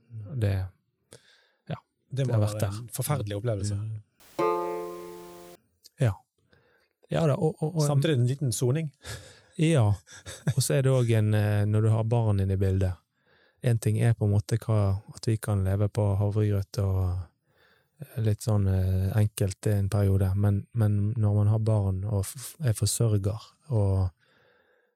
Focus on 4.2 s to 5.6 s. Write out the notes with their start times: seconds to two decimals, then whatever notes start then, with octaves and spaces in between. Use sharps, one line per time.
4.39 F3 A4 C#5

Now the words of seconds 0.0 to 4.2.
det Ja. Det må ha vært en forferdelig opplevelse.